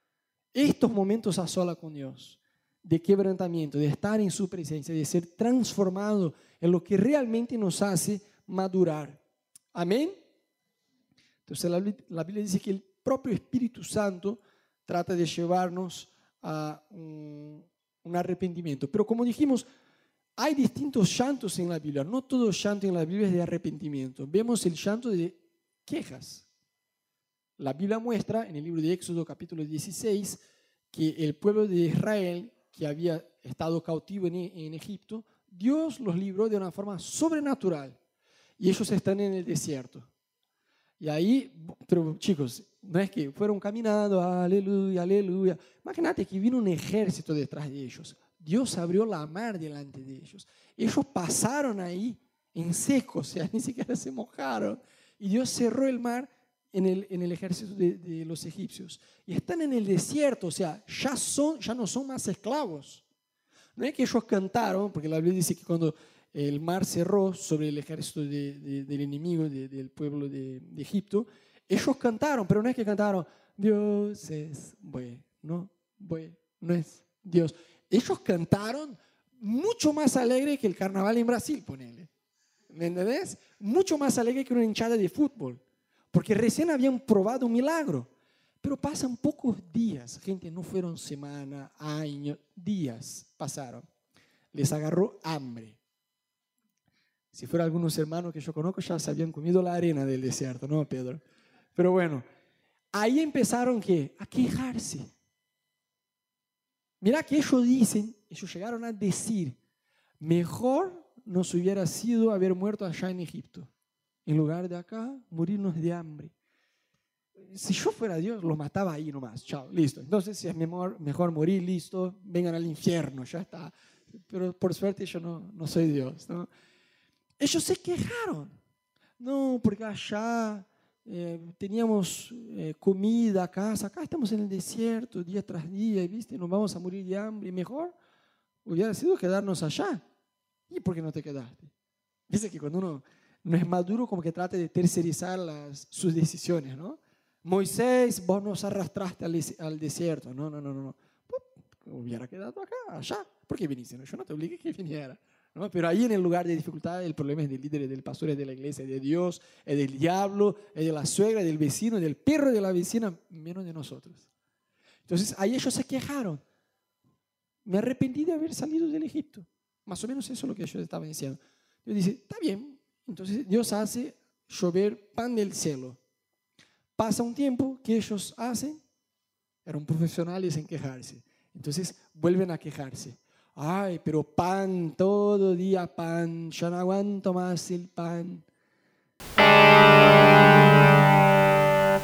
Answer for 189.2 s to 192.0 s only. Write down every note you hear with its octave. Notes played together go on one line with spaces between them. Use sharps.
D3 G3 G#3 D4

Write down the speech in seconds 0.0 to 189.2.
Estos momentos a sola con Dios de quebrantamiento, de estar en su presencia, de ser transformado en lo que realmente nos hace madurar. Amén. Entonces la, Biblia dice que el propio Espíritu Santo trata de llevarnos a un, arrepentimiento. Pero como dijimos, hay distintos llantos en la Biblia. No todo llanto en la Biblia es de arrepentimiento. Vemos el llanto de quejas. La Biblia muestra en el libro de Éxodo capítulo 16 que el pueblo de Israel que había estado cautivo en, Egipto, Dios los libró de una forma sobrenatural y ellos están en el desierto. Y ahí, pero chicos, no es que fueron caminando, aleluya, aleluya. Imagínate que vino un ejército detrás de ellos. Dios abrió la mar delante de ellos. Ellos pasaron ahí en seco, o sea, ni siquiera se mojaron. Y Dios cerró el mar en el, en el ejército de, de, los egipcios y están en el desierto, o sea, ya, son, ya no son más esclavos. No es que ellos cantaron, porque la Biblia dice que cuando el mar cerró sobre el ejército de, del enemigo, del pueblo de, Egipto, ellos cantaron, pero no es que cantaron, Dios es bueno, bueno, no es Dios. Ellos cantaron mucho más alegre que el carnaval en Brasil, ponele. ¿Me entendés? Mucho más alegre que una hinchada de fútbol. Porque recién habían probado un milagro. Pero pasan pocos días, gente, no fueron semanas, años, días pasaron. Les agarró hambre. Si fueran algunos hermanos que yo conozco, ya se habían comido la arena del desierto, ¿no, Pedro? Pero bueno, ahí empezaron ¿qué? a quejarse. Mira que ellos dicen, ellos llegaron a decir, mejor nos hubiera sido haber muerto allá en Egipto, en lugar de acá morirnos de hambre. Si yo fuera Dios, los mataba ahí nomás, chao, listo. Entonces, si es mejor, mejor morir, listo, vengan al infierno, ya está. Pero por suerte yo no, no soy Dios. ¿no? Ellos se quejaron. No, porque allá eh, teníamos eh, comida, casa, acá estamos en el desierto día tras día, y viste, nos vamos a morir de hambre. Mejor hubiera sido quedarnos allá. ¿Y por qué no te quedaste? Dice que cuando uno no es maduro, como que trata de tercerizar las, sus decisiones, ¿no? Moisés, vos nos arrastraste al, desierto. No, no, no, no. Hubiera quedado acá, allá. ¿Por qué viniste? yo no te obligué que viniera. ¿no? Pero ahí en el lugar de dificultad, el problema es del líder, del pastor, es de la iglesia, de Dios, es del diablo, es de la suegra, del vecino, del perro de la vecina, menos de nosotros. Entonces ahí ellos se quejaron. Me arrepentí de haber salido del Egipto. Más o menos eso es lo que ellos estaban diciendo. Dios dice, está bien. Entonces Dios hace llover pan del cielo. Pasa un tiempo, que ellos hacen? Eran profesionales en quejarse. Entonces vuelven a quejarse. Ay, pero pan, todo día pan, yo no aguanto más el pan.